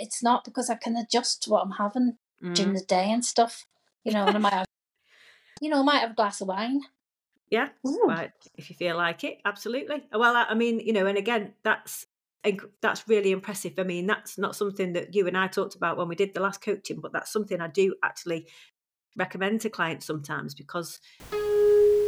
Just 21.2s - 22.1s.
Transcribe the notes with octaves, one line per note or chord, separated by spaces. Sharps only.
G#4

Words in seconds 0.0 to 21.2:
It's not because i can adjust to what i'm having during Mm. the day and stuff. You know, and I might have, you know, I might have a glass of wine. yeah. Right if you feel like it absolutely. Well I mean you know and again that's inc- that's really impressive. I mean that's not something that you and i talked about when we did the last coaching but that's something i do actually recommend to clients sometimes because